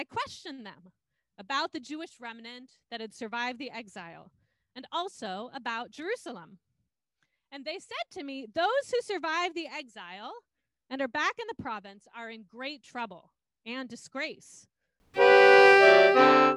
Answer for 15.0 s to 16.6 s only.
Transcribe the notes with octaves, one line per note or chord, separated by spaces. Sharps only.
G4 B4 C#5 F#5
F#3 D5 E5
D3 C4 E6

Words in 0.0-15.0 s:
I questioned them about the Jewish remnant that had survived the exile and also about Jerusalem. And they said to me, Those who survived the exile and are back in the province are in great trouble and disgrace.